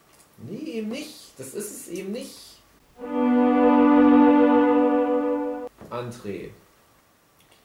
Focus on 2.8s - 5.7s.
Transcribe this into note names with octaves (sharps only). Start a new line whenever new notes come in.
B3 D4